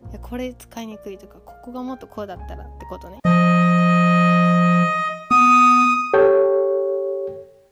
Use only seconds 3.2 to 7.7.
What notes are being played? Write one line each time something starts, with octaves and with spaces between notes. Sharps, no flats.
F3 D#5
B3 D#6
G4 A4 C#5 G5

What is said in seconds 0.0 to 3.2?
これ使いにくいとかここがもっとこうだったらってことね。